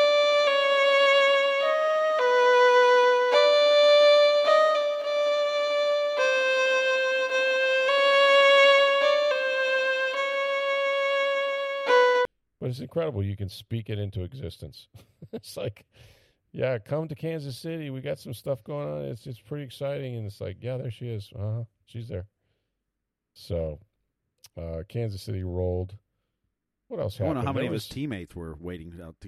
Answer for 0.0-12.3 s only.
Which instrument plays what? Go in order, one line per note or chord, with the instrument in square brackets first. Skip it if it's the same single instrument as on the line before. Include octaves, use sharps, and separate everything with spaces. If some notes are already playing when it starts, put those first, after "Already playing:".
Already playing: [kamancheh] D5
C#5
D#5
B4
D5
D#5
D5
D5
C5
C5
C#5
D5
C5
C#5
B4